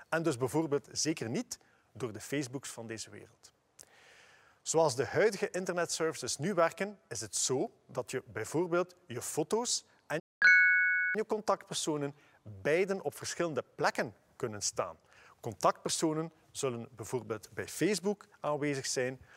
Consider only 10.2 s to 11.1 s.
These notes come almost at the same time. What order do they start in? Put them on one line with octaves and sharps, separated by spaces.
G#6 F#6 C#7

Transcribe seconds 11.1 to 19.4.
je contactpersonen beiden op verschillende plekken kunnen staan. Contactpersonen zullen bijvoorbeeld bij Facebook aanwezig zijn,